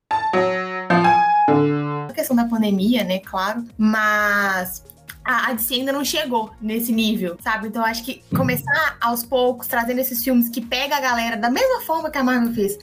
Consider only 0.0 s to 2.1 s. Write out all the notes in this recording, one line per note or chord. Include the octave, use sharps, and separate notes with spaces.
A5
F#3
F3
G#5
D3